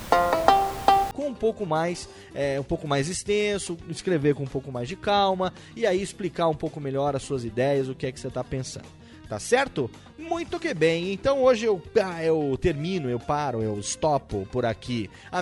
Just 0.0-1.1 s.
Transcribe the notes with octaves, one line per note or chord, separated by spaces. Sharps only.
F3
E4
G4
G4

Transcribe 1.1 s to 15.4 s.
com um pouco mais, é, um pouco mais extenso, escrever com um pouco mais de calma e aí explicar um pouco melhor as suas ideias, o que é que você está pensando tá certo? Muito que bem, então hoje eu, ah, eu termino, eu paro, eu stopo por aqui a